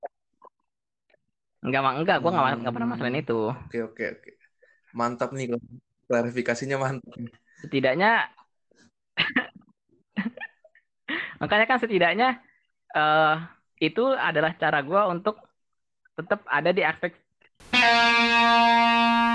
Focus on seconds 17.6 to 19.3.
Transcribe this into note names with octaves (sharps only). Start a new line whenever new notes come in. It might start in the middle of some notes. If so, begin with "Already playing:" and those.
B3
A#3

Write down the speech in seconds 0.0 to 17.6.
Enggak, enggak, gue nggak nggak pernah masalahin itu. Oke oke oke. Mantap nih klarifikasinya mantap. setidaknya makanya kan setidaknya eh itu adalah cara gue untuk tetap ada di aspek